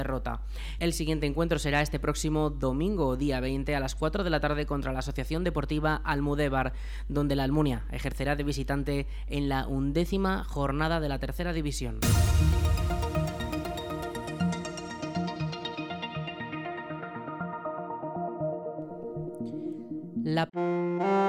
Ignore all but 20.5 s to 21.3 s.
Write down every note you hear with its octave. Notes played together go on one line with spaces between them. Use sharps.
F3
F3
G3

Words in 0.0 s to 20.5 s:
derrota. El siguiente encuentro será este próximo domingo, día 20, a las 4 de la tarde contra la Asociación Deportiva Almudévar, donde la Almunia ejercerá de visitante en la undécima jornada de la tercera división. La